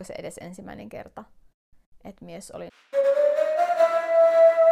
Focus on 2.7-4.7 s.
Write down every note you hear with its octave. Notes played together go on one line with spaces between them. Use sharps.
C#5
C#5
D5
D#5
F5
E5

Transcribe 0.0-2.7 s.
se edes ensimmäinen kerta, että mies oli